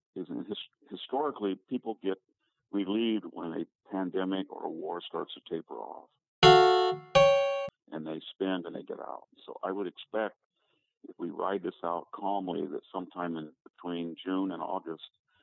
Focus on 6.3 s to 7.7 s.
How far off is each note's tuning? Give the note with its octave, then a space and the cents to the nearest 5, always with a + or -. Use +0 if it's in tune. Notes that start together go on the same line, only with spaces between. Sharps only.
F#4 -10 A4 +0 F5 +0
C#5 +0 G5 +0